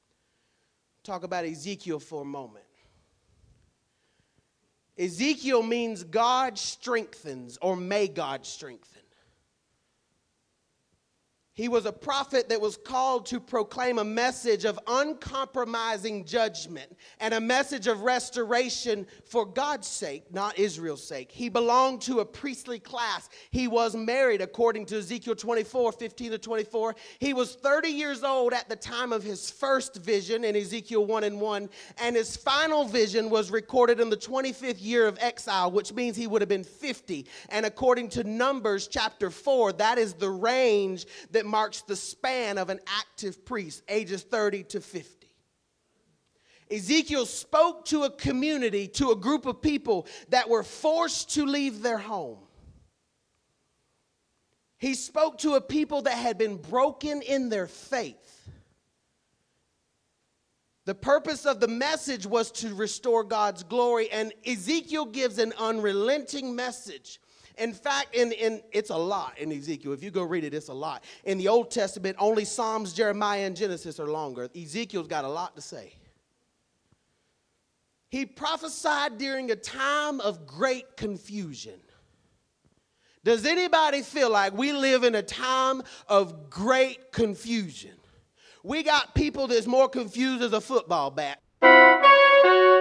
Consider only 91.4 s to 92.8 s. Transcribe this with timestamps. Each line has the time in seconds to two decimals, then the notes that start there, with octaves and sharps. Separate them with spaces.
91.62 C4 E4 F4 F#5 B5
92.03 C#5
92.44 F#4 C#5